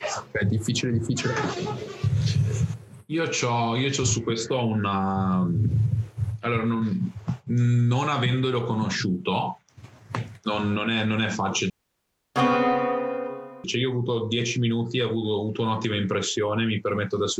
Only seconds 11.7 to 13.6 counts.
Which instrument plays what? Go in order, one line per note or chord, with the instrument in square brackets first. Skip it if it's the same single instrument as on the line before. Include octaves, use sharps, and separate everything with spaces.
[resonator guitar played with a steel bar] C#3 B3 C4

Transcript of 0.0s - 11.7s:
è difficile, difficile. Io ho io su questo una... Allora, non, non avendolo conosciuto, non, non, è, non, è, facile.